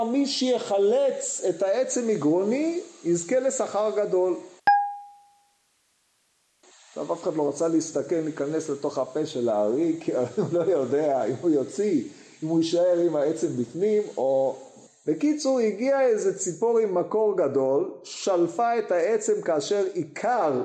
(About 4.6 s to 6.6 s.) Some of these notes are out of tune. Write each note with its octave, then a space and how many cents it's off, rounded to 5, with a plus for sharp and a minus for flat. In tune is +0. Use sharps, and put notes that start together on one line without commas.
G#5 -35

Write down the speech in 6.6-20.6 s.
עכשיו אף אחד לא רצה להסתכל, להיכנס לתוך הפה של הארי, כי הוא לא יודע אם הוא יוציא אם הוא יישאר עם העצם בפנים או... בקיצור הגיע איזה ציפור עם מקור גדול, שלפה את העצם כאשר עיקר